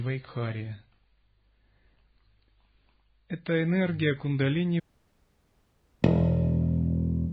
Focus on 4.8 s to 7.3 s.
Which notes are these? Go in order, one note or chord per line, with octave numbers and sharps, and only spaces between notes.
E1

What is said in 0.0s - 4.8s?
вайкхария. Это энергия кундалини